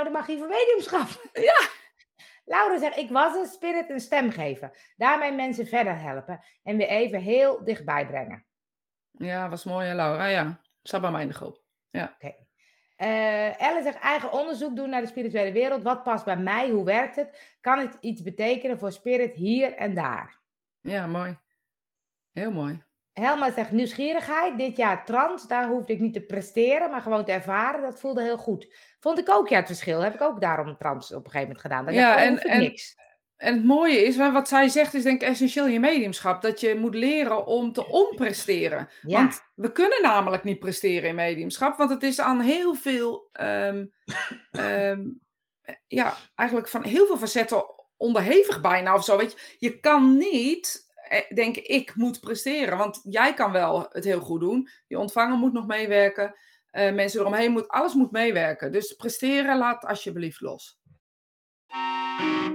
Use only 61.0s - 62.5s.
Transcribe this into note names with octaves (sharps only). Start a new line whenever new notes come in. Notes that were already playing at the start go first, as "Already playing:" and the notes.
C4 F#4 A#5
F#3 D#4 G4